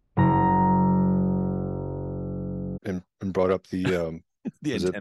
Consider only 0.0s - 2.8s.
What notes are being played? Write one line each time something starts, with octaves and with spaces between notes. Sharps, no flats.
F#1 A#5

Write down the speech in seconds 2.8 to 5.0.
and and, brought up the um the antenna.